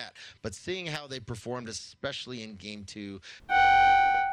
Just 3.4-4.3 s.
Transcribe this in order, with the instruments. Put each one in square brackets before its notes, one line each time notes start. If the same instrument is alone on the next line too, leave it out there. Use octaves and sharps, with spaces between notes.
[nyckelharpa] F#5 G5